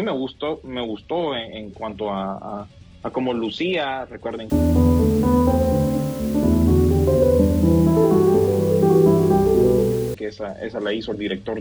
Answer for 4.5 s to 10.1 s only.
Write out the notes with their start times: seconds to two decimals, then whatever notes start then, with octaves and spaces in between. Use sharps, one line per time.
4.51 E2 D4
4.75 D3 B3
4.99 D3 A3
5.23 E2 B3
5.47 D2 C4
5.72 D3
5.95 D3
6.19 D2
6.34 D4
6.43 E2 E4
6.67 D3 F#4
6.90 D3 G4
7.07 C5
7.14 E2
7.22 B4
7.39 G2 D4
7.63 E3 E4
7.86 E3 E4
7.97 A4
8.03 G4
8.11 G2 F#4
8.27 G4
8.34 G2 A4
8.47 B4
8.58 E3 B4
8.71 A4
8.82 E3 G4
8.90 F#4
8.95 G4
9.06 G2 E4
9.19 F#4
9.30 C2 G4
9.46 A4
9.54 B2
9.62 B4
9.78 B2 A4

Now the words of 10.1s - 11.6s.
que esa, esa la hizo el director